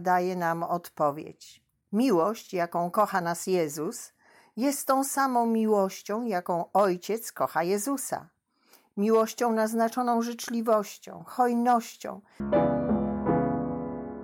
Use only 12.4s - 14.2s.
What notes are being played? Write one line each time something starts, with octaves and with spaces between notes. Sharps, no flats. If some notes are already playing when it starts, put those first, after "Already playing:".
Already playing: C#2
C#3 E3 B3 D5
C#2
C#3 E3 B3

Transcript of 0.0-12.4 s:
daje nam odpowiedź. Miłość, jaką kocha nas Jezus, jest tą samą miłością, jaką Ojciec kocha Jezusa. Miłością naznaczoną życzliwością, hojnością